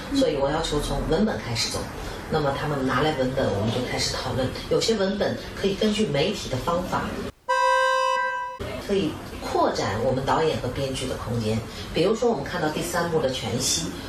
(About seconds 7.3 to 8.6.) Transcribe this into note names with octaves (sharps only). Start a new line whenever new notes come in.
C5 B5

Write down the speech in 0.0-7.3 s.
所以我要求从文本开始走。那么他们拿来文本，我们就开始讨论。有些文本可以根据媒体的方法，